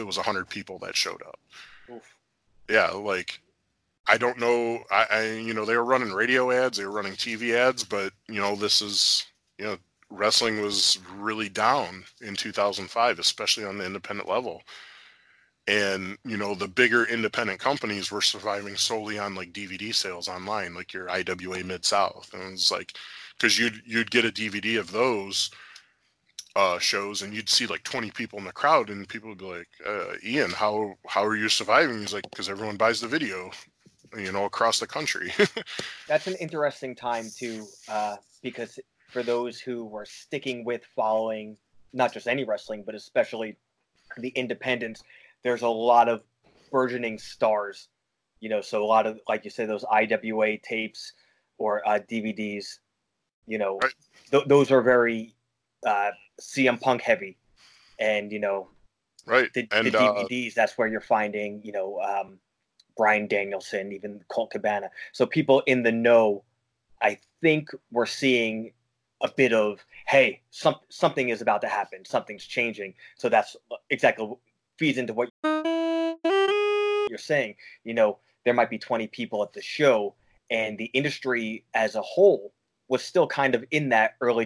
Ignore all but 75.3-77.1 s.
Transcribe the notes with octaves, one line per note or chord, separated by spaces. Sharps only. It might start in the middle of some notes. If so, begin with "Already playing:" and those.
D#4
E4
E4
G4
G4
G#4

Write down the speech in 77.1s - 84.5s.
you're saying. You know, there might be 20 people at the show, and the industry as a whole was still kind of in that early